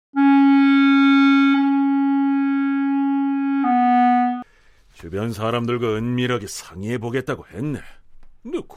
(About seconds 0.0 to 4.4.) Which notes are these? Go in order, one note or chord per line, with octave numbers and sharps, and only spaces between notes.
C#4
C#4
B3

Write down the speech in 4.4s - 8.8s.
주변 사람들과 은밀하게 상의해 보겠다고 했네. 근데